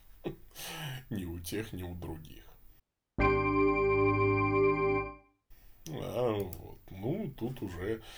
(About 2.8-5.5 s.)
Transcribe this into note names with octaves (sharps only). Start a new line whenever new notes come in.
G#1 D4 G4 C6 D7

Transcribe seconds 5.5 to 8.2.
А, вот. Ну, тут уже